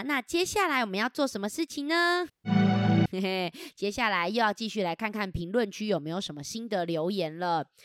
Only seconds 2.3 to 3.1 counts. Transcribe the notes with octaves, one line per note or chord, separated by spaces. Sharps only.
A2 E3 G3 F#5